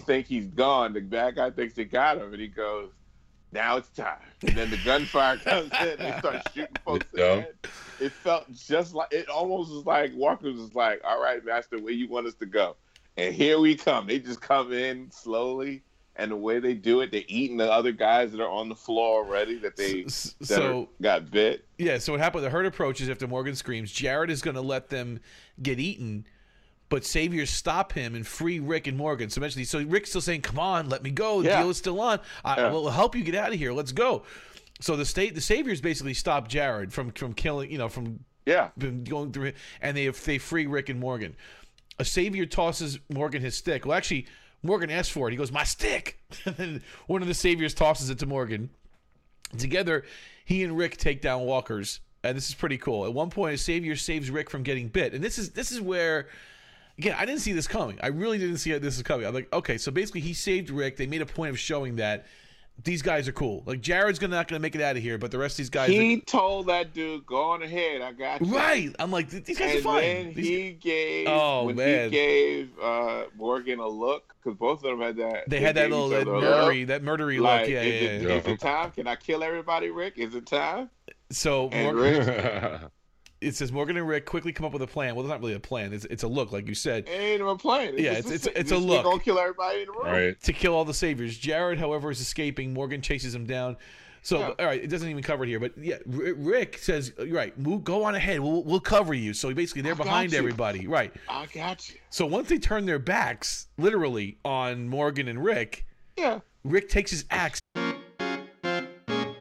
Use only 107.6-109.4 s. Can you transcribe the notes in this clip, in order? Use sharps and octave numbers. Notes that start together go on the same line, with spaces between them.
F3 A#3 C#4
F#3 C#4 F4 G#4
F3 C4 F4
A#2 G#3 C#4 G#4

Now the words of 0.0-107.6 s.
think he's gone, the bad guy thinks they got him, and he goes, "Now it's time." And then the gunfire comes in, and they start shooting folks in the head. It felt just like it almost was like Walker was like, "All right, Master, where you want us to go?" And here we come. They just come in slowly. And the way they do it, they're eating the other guys that are on the floor already that they S- that so- got bit. Yeah, so what happened? The herd approaches after Morgan screams. Jared is going to let them get eaten, but Saviors stop him and free Rick and Morgan. So eventually, so Rick's still saying, "Come on, let me go. The Yeah. deal is still on. I Yeah. will help you get out of here. Let's go." So the state, the Saviors basically stop Jared from from killing, you know, from Yeah, going through it, and they they free Rick and Morgan. A savior tosses Morgan his stick. Well, actually, Morgan asks for it. He goes, "My stick," and then one of the saviors tosses it to Morgan. Together, he and Rick take down walkers, and this is pretty cool. At one point, a savior saves Rick from getting bit, and this is this is where. Again, I didn't see this coming. I really didn't see this is coming. I'm like, okay, so basically, he saved Rick. They made a point of showing that these guys are cool. Like Jared's gonna not gonna make it out of here, but the rest of these guys, he told that dude, "Go on ahead, I got you." right? I'm like, these guys are and fine. then These- he gave Oh, when man. he gave uh, Morgan a look because both of them had that. They had that little that other look. murdery, that murdery Like, look. Yeah, is, yeah, it, yeah. is it time? Can I kill everybody, Rick? Is it time? So And Morgan, Rick, it says Morgan and Rick quickly come up with a plan. Well, it's not really a plan. It's, it's a look, like you said, it ain't even playing. Yeah, just it's- a- it's- it's a look. We gonna kill everybody in the room. right. to kill all the saviors. Jared, however, is escaping. Morgan chases him down. So, Yeah. all right, it doesn't even cover it here, but yeah, Rick says, "You're right, move, go on ahead. We'll, we'll cover you." So basically, they're behind you. everybody, right? I got you. So once they turn their backs, literally on Morgan and Rick, Yeah. Rick takes his axe